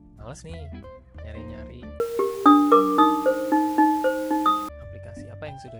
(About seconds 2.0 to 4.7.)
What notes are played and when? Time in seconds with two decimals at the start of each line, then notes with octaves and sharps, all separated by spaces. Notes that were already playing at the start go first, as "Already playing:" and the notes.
Already playing: A#4
2.19 G4
2.46 D4 D#6
2.72 A#4 D6
2.98 D#4 D#6
3.26 C5
3.52 D#4
3.78 D#4
4.04 C5
4.31 D#4
4.46 D#6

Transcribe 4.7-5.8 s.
aplikasi apa yang sudah